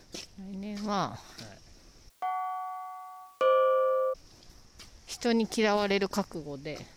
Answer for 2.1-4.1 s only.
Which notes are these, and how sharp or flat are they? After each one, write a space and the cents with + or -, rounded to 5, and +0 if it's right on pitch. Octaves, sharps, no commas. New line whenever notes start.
F#5 +0 A5 +0 C#6 +45
C5 -5 D#5 +0 D6 -10